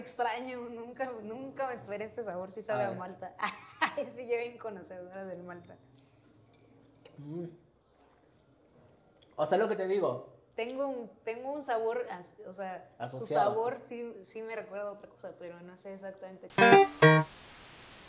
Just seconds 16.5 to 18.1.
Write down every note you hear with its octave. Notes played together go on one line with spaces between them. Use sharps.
G3 A#3
G4
D#3 A#4